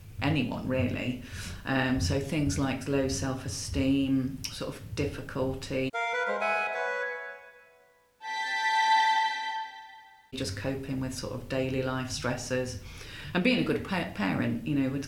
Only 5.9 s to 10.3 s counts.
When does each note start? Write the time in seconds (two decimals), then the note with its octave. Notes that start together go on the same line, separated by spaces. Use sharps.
5.94 A#4 F5
6.13 B4
6.28 G#3 C5
6.41 E5 F#5 G#5
6.74 B4 C#5
8.24 G5 A5 G6 A6 B6